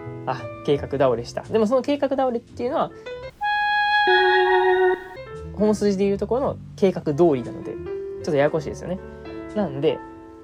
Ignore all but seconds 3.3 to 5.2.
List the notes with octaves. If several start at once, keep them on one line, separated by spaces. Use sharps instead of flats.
G#5
F#4 A#5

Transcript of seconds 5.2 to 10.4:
本筋でいうところの計画通りなのでちょっとややこしいですよねなんで